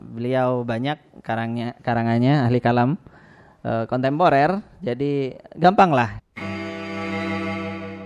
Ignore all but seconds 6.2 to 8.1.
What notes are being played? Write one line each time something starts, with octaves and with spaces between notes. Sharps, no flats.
G2 E3